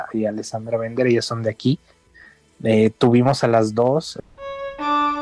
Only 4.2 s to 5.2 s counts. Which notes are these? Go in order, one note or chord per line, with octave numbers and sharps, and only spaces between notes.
C#5
D4 D6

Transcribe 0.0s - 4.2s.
a Alessandra Bender, ellas son de aquí. Eh, tuvimos a las dos,